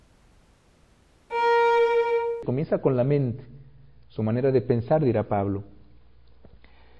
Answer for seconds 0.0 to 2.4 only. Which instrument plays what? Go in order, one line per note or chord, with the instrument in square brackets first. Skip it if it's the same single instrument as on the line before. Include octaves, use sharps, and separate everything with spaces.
[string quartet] A#4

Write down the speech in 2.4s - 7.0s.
comienza con la mente, su manera de pensar, dirá Pablo.